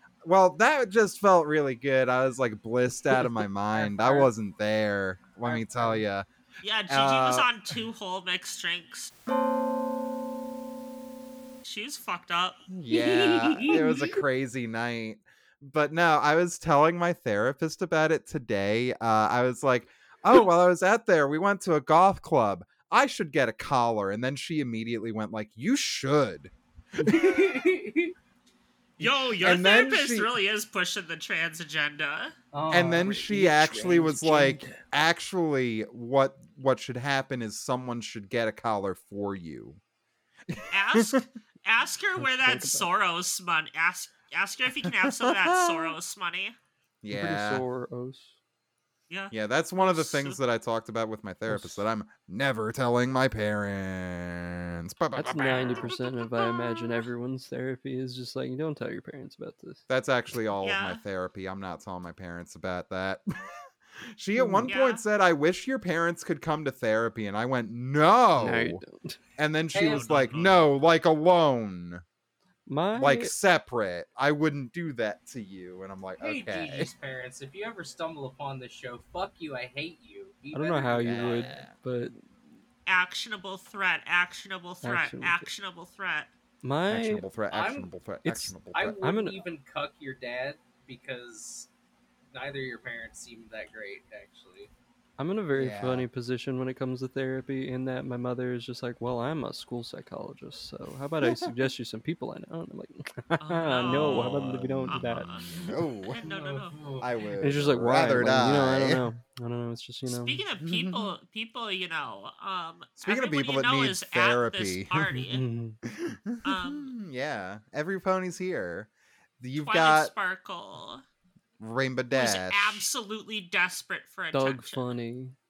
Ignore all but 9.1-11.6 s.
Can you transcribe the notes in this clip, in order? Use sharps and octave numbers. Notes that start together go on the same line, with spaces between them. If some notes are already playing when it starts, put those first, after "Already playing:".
A#3 C4 C5 C#5 A5 C6